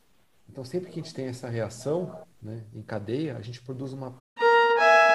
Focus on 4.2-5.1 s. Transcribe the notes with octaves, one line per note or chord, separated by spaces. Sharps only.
A#4 A#5
E5 G#5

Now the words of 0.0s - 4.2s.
Então, sempre que a gente tem essa reação, né, em cadeia, a gente produz uma